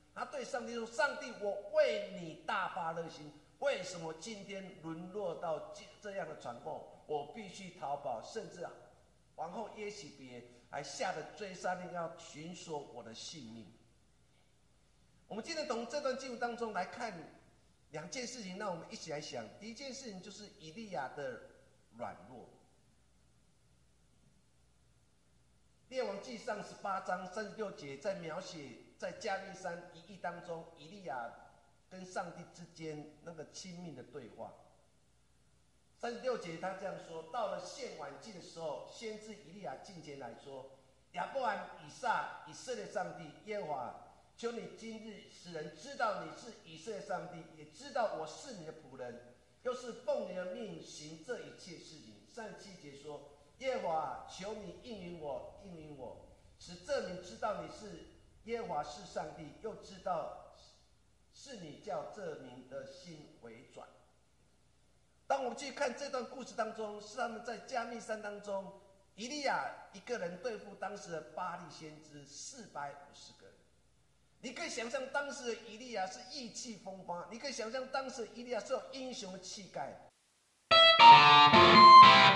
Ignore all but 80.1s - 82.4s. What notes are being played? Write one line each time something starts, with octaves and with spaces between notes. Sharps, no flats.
E5
D5 A#5
D3
A3 F4
C6
G3 E4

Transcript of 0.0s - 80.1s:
他对上帝说：“上帝，我为你大发热心。为什么今天沦落到这这样的状况？”我必须逃跑，甚至啊，王后耶喜别还下了追杀令，要寻索我的性命。我们今天从这段经文当中来看两件事情，让我们一起来想。第一件事情就是以利亚的软弱。列王记上十八章三十六节，在描写在加利山一役当中，以利亚跟上帝之间那个亲密的对话。三十六节，他这样说：到了献晚祭的时候，先知以利亚进前来说：“亚伯兰、以撒、以色列上帝耶和华，求你今日使人知道你是以色列上帝，也知道我是你的仆人，又是奉你的命行这一切事情。”三十七节说：“耶和华，求你应允我，应允我，使证明知道你是耶和华是上帝，又知道是你叫这名的心回转。”当我们去看这段故事当中，是他们在加密山当中，以利亚一个人对付当时的巴利先知四百五十个人。你可以想象当时的以利亚是意气风发，你可以想象当时以利亚是有英雄的气概，